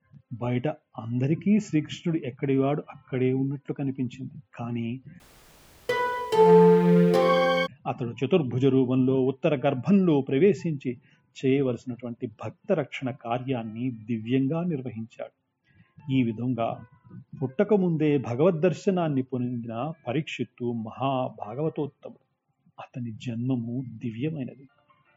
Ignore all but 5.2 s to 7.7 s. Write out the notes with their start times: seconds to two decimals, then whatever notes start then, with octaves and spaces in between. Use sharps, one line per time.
5.89 B4
6.32 F3 A4
7.14 C4 G4 C#6 G6